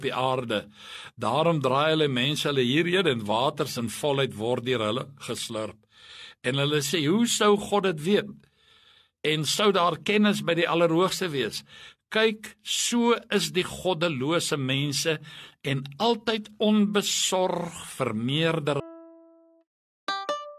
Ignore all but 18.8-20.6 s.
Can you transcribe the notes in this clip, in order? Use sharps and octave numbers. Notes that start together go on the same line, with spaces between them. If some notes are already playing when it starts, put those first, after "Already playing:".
Already playing: E4
G4
D5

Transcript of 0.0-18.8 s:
die aarde. Daarom draai hulle mense hulle hierheen en waters in volheid word deur hulle geslurp. En hulle sê, "Hoe sou God dit weet?" En sou daar kennis by die Allerhoogste wees? Kyk, so is die goddelose mense en altyd onbesorg vermeerder